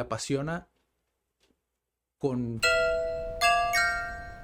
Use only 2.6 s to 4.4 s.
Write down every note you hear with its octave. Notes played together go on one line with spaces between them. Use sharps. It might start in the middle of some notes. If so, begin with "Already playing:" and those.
B4 E5 F6 E7 F7
F5 D6 G#6 E7 F7
F6 G6 A#6 C#7